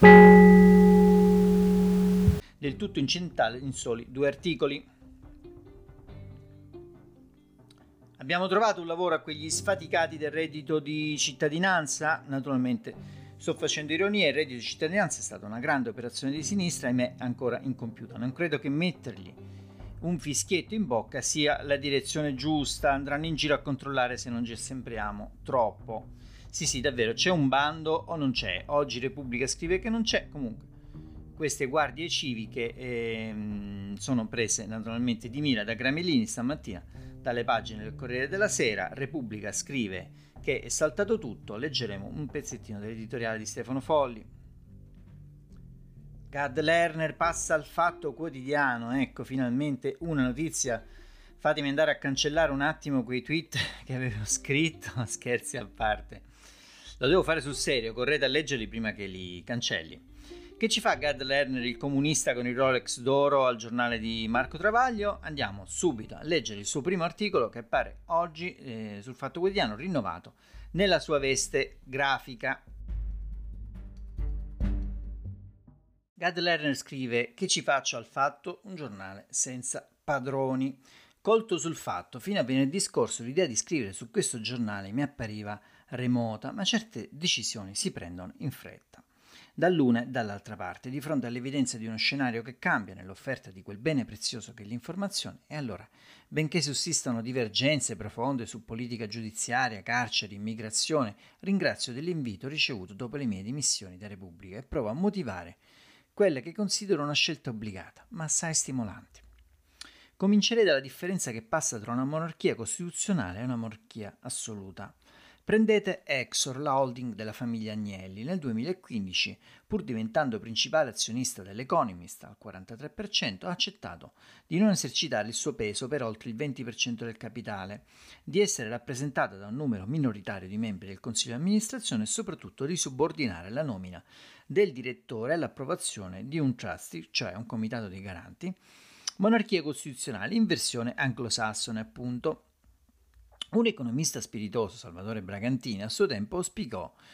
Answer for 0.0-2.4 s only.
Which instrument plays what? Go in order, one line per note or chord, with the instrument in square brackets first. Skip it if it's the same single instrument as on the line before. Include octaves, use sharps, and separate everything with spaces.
[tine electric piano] A#1 F#3 G#4 G#5 B6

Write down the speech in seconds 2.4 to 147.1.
del tutto incidentale, in soli due articoli. Abbiamo trovato un lavoro a quegli sfaticati del reddito di cittadinanza? Naturalmente sto facendo ironia, il reddito di cittadinanza è stata una grande operazione di sinistra, ahimè ancora incompiuta. Non credo che mettergli un fischietto in bocca sia la direzione giusta, andranno in giro a controllare se non ci sembriamo troppo. Sì, sì, davvero, c'è un bando o non c'è? Oggi Repubblica scrive che non c'è, comunque. Queste guardie civiche ehm, sono prese naturalmente di mira da Gramellini stamattina dalle pagine del Corriere della Sera. Repubblica scrive che è saltato tutto, leggeremo un pezzettino dell'editoriale di Stefano Folli. Gad Lerner passa al fatto quotidiano, ecco finalmente una notizia. Fatemi andare a cancellare un attimo quei tweet che avevo scritto, scherzi a parte. Lo devo fare sul serio, correte a leggerli prima che li cancelli. Che ci fa Gad Lerner, il comunista con il Rolex d'oro al giornale di Marco Travaglio? Andiamo subito a leggere il suo primo articolo che appare oggi eh, sul Fatto Quotidiano, rinnovato nella sua veste grafica Gad Lerner scrive che ci faccio al fatto un giornale senza padroni. Colto sul fatto, fino a venerdì scorso l'idea di scrivere su questo giornale mi appariva remota, ma certe decisioni si prendono in fretta. Dall'una e dall'altra parte, di fronte all'evidenza di uno scenario che cambia nell'offerta di quel bene prezioso che è l'informazione, e allora, benché sussistano divergenze profonde su politica giudiziaria, carceri, immigrazione, ringrazio dell'invito ricevuto dopo le mie dimissioni da Repubblica e provo a motivare quella che considero una scelta obbligata, ma assai stimolante. Comincerei dalla differenza che passa tra una monarchia costituzionale e una monarchia assoluta. Prendete Exor, la holding della famiglia Agnelli. Nel 2015, pur diventando principale azionista dell'Economist al 43%, ha accettato di non esercitare il suo peso per oltre il 20% del capitale, di essere rappresentata da un numero minoritario di membri del Consiglio di amministrazione e soprattutto di subordinare la nomina del direttore all'approvazione di un trustee, cioè un comitato dei garanti, monarchia costituzionale in versione anglosassone appunto un economista spiritoso, Salvatore Bragantini, a suo tempo auspicò